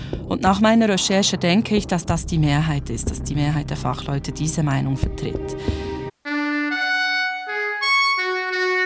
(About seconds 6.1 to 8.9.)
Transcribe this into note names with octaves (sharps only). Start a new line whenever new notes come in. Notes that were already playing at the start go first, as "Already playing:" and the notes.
D4
F#5
G#4
C#6
F#4
F#4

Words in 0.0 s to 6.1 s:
Und nach meiner Recherche denke ich, dass das die Mehrheit ist, dass die Mehrheit der Fachleute diese Meinung vertritt.